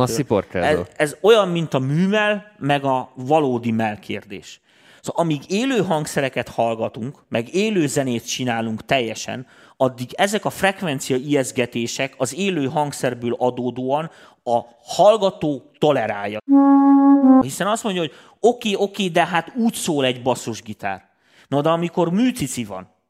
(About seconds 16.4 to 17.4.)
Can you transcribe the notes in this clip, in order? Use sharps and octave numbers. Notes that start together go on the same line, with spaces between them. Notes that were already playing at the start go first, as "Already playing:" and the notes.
C#4
C4